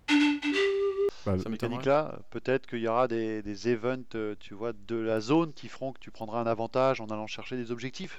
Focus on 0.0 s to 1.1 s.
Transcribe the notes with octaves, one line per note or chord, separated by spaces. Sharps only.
D4
D4
D4
G4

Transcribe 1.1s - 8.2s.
Bah, Ça mécanique-là, peut-être qu'il y aura des, des events, euh, tu vois, de la zone qui feront que tu prendras un avantage en allant chercher des objectifs.